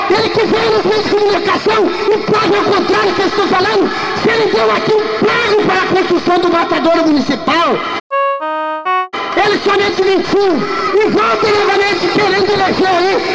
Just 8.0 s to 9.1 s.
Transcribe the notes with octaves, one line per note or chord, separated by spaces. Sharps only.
C#5
D#4
F#4